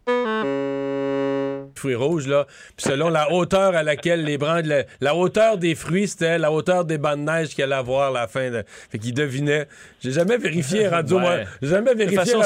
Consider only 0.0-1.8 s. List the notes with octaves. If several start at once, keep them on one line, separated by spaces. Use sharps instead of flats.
B3
A3
C#3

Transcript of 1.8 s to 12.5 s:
fruits rouges. Là. Puis selon la hauteur à laquelle les branches... La, hauteur des fruits, c'était la hauteur des bancs de neige qu'il allait avoir à la fin. De... Fait qu'il devinait. J'ai jamais vérifié, rendu J'ai jamais vérifié, rendu...